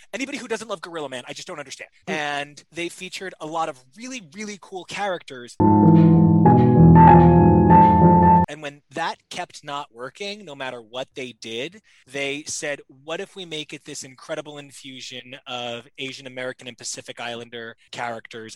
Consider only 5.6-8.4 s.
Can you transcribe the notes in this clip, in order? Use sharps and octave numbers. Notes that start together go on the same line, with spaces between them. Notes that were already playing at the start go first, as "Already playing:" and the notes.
Already playing: G#2 F3 A5
E3
G#2
B2 G#5
E2
A5
F3 G#5
G#2
F2 A5
F2
A5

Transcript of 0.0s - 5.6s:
Anybody who doesn't love Gorilla Man, I just don't understand. And they featured a lot of really, really cool characters.